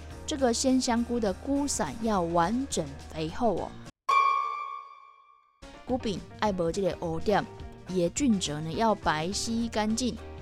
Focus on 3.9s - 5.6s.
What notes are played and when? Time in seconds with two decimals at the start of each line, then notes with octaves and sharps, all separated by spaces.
4.09 C#6 D6